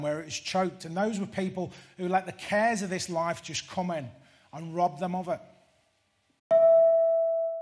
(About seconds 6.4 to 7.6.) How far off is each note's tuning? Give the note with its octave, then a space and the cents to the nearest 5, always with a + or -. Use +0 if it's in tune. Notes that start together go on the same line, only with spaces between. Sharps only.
E5 +0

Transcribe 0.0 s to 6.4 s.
where it was choked, and those were people who let the cares of this life just come in and rob them of it.